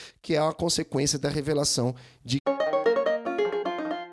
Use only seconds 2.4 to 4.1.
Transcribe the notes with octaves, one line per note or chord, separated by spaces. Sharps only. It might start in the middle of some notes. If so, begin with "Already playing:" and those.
C#4 C#5
D#5
D#3
C#5
A#3 A#4
C#5
A#3 D#5
C#4 F4
G#4
F3
G#4
F3 F4
D#4
F3
F4